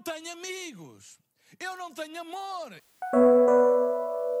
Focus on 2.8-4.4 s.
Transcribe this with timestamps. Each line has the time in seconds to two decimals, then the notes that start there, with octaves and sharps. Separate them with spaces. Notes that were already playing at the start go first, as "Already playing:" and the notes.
3.02 F#5
3.13 B3 C#5 E5
3.48 B4 D5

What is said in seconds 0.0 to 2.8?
tenho amigos. Eu não tenho amor.